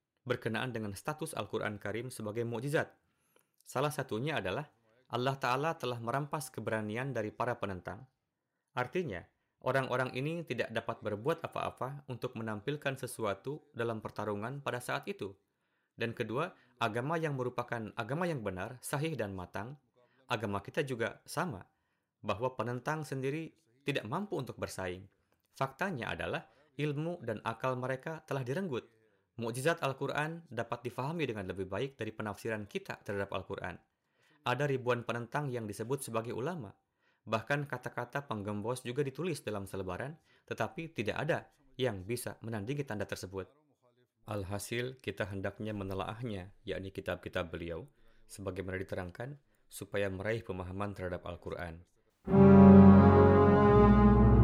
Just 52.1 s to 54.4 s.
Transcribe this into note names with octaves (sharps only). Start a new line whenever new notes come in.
F#1 F#2 C#3 G3
G#3
B1 A2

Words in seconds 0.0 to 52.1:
berkenaan dengan status Al-Quran Karim sebagai mukjizat. Salah satunya adalah Allah Ta'ala telah merampas keberanian dari para penentang. Artinya, orang-orang ini tidak dapat berbuat apa-apa untuk menampilkan sesuatu dalam pertarungan pada saat itu. Dan kedua, agama yang merupakan agama yang benar, sahih dan matang, agama kita juga sama, bahwa penentang sendiri tidak mampu untuk bersaing. Faktanya adalah ilmu dan akal mereka telah direnggut. Mukjizat Al-Quran dapat difahami dengan lebih baik dari penafsiran kita terhadap Al-Quran. Ada ribuan penentang yang disebut sebagai ulama. Bahkan kata-kata penggembos juga ditulis dalam selebaran, tetapi tidak ada yang bisa menandingi tanda tersebut. Alhasil, kita hendaknya menelaahnya, yakni kitab-kitab beliau, sebagaimana diterangkan, supaya meraih pemahaman terhadap Al-Quran.